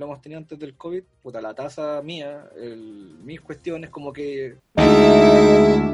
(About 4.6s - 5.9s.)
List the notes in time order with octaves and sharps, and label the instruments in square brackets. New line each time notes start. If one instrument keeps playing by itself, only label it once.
[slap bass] D2 [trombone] G#3 [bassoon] D#4 [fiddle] E4 E5